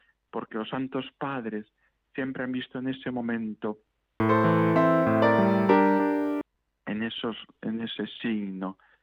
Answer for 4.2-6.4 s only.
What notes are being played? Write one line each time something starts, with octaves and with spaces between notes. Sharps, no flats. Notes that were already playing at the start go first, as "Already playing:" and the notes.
Already playing: A2 A#4
A4 C5
E3
C4 C5 E5
A2
A#4 D5
G3
D4 G4 A#4
D4